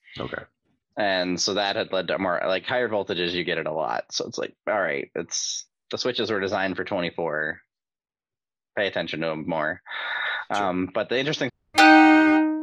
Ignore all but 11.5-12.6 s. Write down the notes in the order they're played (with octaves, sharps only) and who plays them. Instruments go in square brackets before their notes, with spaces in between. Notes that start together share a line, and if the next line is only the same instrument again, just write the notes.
[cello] D#4 [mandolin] G4 D#5 F#5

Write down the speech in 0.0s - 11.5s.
okay. and so that had led to more like higher voltages you get it a lot so it's like all right it's the switches were designed for 24 pay attention to them more. Um but the interesting